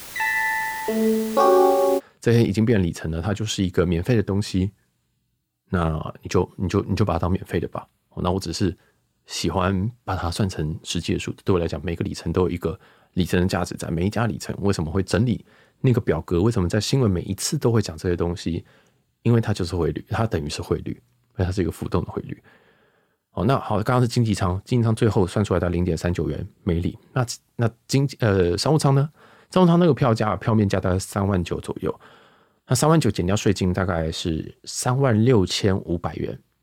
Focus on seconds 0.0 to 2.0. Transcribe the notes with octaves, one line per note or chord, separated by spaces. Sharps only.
A5 A#6 B6
A3
C#4 F#4 G4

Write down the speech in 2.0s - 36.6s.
这些已经变里程了，它就是一个免费的东西，那你就你就你就把它当免费的吧。那我只是。喜欢把它算成实际的数，对我来讲，每个里程都有一个里程的价值在。每一家里程为什么会整理那个表格？为什么在新闻每一次都会讲这些东西？因为它就是汇率，它等于是汇率，因为它是一个浮动的汇率。哦，那好，刚刚是经济舱，经济舱最后算出来的零点三九元每里。那那经呃商务舱呢？商务舱那个票价票面价大概三万九左右。那三万九减掉税金大概是三万六千五百元。